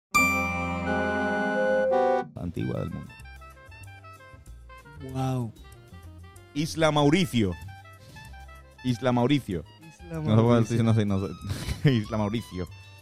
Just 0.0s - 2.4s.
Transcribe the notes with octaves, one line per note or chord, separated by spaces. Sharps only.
F2 G3 C4 D6
G#3 F#4 F#6
C5
B3 F#4 G4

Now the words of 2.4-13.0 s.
antigua del mundo. Wow. Isla Mauricio. Isla Mauricio. Isla No Mauricio. decir, no sé, no sé. Isla Mauricio.